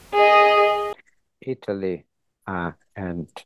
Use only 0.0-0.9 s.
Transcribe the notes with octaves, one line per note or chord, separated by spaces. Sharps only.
G#4 D#5